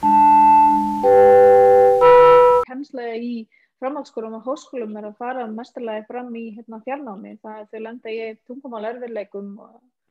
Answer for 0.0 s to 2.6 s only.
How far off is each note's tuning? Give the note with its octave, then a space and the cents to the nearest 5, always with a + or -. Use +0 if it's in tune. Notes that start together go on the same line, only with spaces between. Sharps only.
G#3 +0 D4 +0 A5 +0
G4 +0 B4 +15 G5 +0
B4 -5 B5 -25 E6 +0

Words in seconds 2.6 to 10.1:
kennslega í framhaldsskólum og háskólum er að fara mestarlega fram í hérna, fjarnámi. Það er þau lenda í tungumál erfiðleikum og,